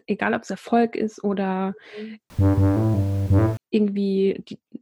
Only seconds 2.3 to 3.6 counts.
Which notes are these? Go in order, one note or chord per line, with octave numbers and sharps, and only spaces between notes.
G2
G2
A2
G2
G2
A2